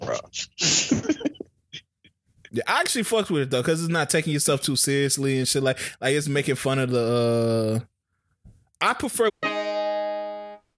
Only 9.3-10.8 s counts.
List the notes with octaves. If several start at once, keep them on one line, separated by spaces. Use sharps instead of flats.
G#3 D#4 D#5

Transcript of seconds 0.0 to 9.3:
rock. Yeah, I actually fucked with it though, because it's not taking yourself too seriously and shit like like it's making fun of the. uh I prefer